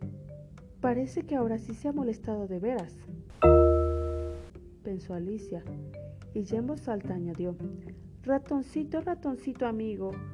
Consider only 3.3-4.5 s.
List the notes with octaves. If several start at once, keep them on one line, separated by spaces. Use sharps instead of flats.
D#2 F4 A#4 D#5 E6